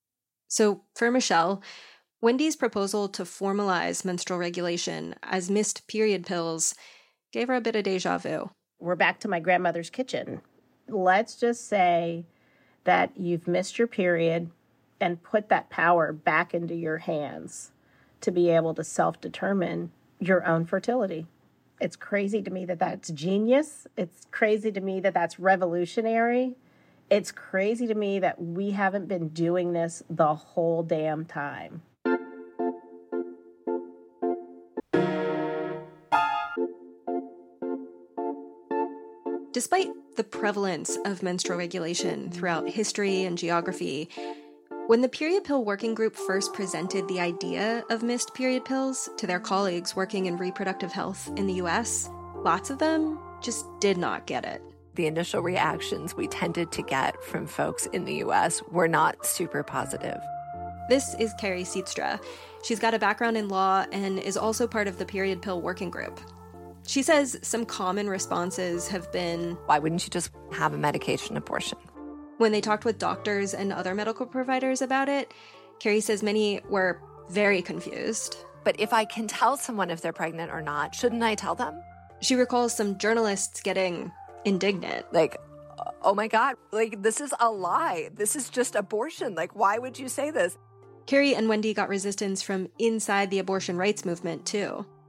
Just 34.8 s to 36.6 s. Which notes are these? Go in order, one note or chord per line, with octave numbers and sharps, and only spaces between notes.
D#3 F#3 F4
F5 G#5 A5 D#6 F6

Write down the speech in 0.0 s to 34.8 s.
So for Michelle, Wendy's proposal to formalize menstrual regulation as missed period pills gave her a bit of deja vu. We're back to my grandmother's kitchen. Let's just say that you've missed your period and put that power back into your hands to be able to self determine your own fertility. It's crazy to me that that's genius. It's crazy to me that that's revolutionary. It's crazy to me that we haven't been doing this the whole damn time.